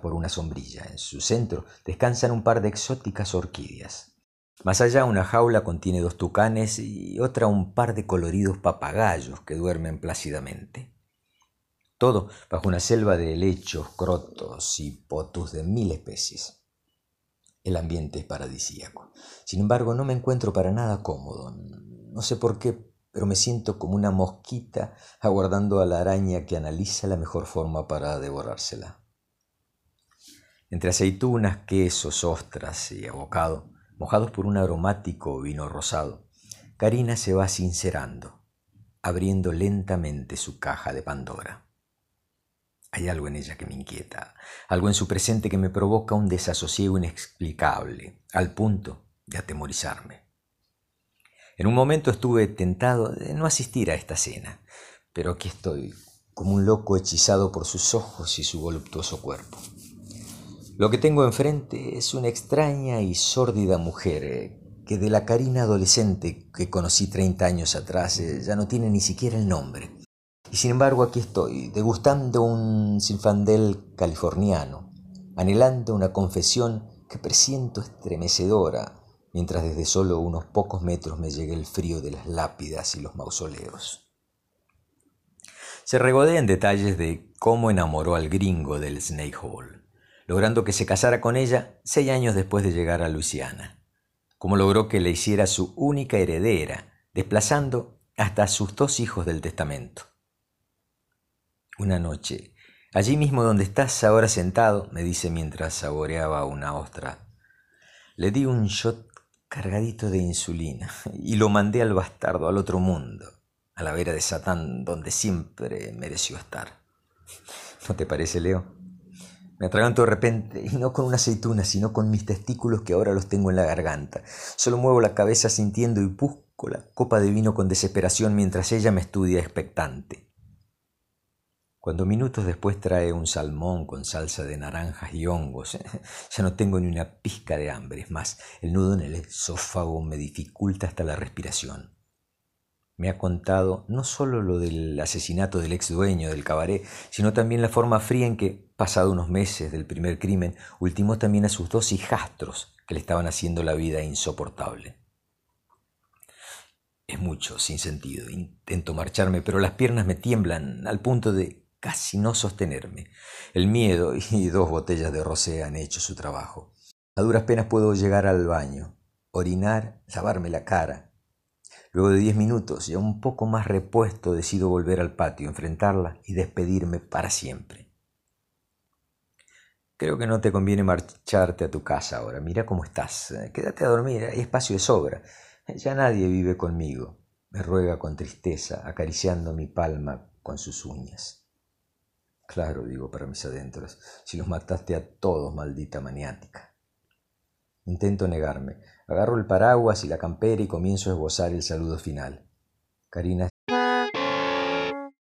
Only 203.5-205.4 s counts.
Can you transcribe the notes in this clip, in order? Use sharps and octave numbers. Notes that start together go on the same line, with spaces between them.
B3 G#4
C#4 A4 C5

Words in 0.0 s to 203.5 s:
por una sombrilla. En su centro descansan un par de exóticas orquídeas. Más allá una jaula contiene dos tucanes y otra un par de coloridos papagayos que duermen plácidamente. todo bajo una selva de helechos, crotos y potus de mil especies. El ambiente es paradisíaco. Sin embargo, no me encuentro para nada cómodo. No sé por qué, pero me siento como una mosquita aguardando a la araña que analiza la mejor forma para devorársela. Entre aceitunas, quesos, ostras y abocado, mojados por un aromático vino rosado, Karina se va sincerando, abriendo lentamente su caja de Pandora. Hay algo en ella que me inquieta, algo en su presente que me provoca un desasosiego inexplicable, al punto de atemorizarme. En un momento estuve tentado de no asistir a esta cena, pero aquí estoy, como un loco hechizado por sus ojos y su voluptuoso cuerpo. Lo que tengo enfrente es una extraña y sórdida mujer eh, que de la Karina adolescente que conocí 30 años atrás eh, ya no tiene ni siquiera el nombre. Y sin embargo aquí estoy, degustando un sinfandel californiano, anhelando una confesión que presiento estremecedora, mientras desde solo unos pocos metros me llegue el frío de las lápidas y los mausoleos. Se regodea en detalles de cómo enamoró al gringo del Snake Hall logrando que se casara con ella seis años después de llegar a Luisiana, como logró que le hiciera su única heredera, desplazando hasta sus dos hijos del testamento. Una noche, allí mismo donde estás ahora sentado, me dice mientras saboreaba una ostra, le di un shot cargadito de insulina y lo mandé al bastardo, al otro mundo, a la vera de Satán, donde siempre mereció estar. ¿No te parece, Leo? Me atraganto de repente, y no con una aceituna, sino con mis testículos que ahora los tengo en la garganta. Solo muevo la cabeza sintiendo y busco la copa de vino con desesperación mientras ella me estudia expectante. Cuando minutos después trae un salmón con salsa de naranjas y hongos, ya no tengo ni una pizca de hambre. Es más, el nudo en el esófago me dificulta hasta la respiración me ha contado no solo lo del asesinato del ex dueño del cabaret, sino también la forma fría en que, pasado unos meses del primer crimen, ultimó también a sus dos hijastros que le estaban haciendo la vida insoportable. Es mucho, sin sentido. Intento marcharme, pero las piernas me tiemblan al punto de casi no sostenerme. El miedo y dos botellas de rosé han hecho su trabajo. A duras penas puedo llegar al baño, orinar, lavarme la cara, Luego de diez minutos, ya un poco más repuesto, decido volver al patio, enfrentarla y despedirme para siempre. Creo que no te conviene marcharte a tu casa ahora. Mira cómo estás. Quédate a dormir, hay espacio de sobra. Ya nadie vive conmigo, me ruega con tristeza, acariciando mi palma con sus uñas. Claro, digo para mis adentros, si los mataste a todos, maldita maniática. Intento negarme. Agarro el paraguas y la campera y comienzo a esbozar el saludo final. Karina